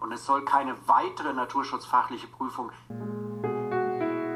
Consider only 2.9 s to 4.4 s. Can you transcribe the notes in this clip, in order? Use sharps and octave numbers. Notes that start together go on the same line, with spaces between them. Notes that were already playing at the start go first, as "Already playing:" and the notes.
Already playing: A#2 G#3
G#3
B2 G#4
F#4
B2
E4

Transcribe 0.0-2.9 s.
Und es soll keine weitere naturschutzfachliche Prüfung